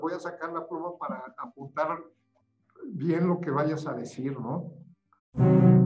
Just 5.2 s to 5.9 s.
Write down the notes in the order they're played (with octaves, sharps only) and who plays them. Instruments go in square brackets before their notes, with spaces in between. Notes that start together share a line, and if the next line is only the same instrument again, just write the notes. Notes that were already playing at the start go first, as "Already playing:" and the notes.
[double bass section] C3 D#3 F#3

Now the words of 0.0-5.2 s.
Voy a sacar la prueba para apuntar bien lo que vayas a decir, ¿no?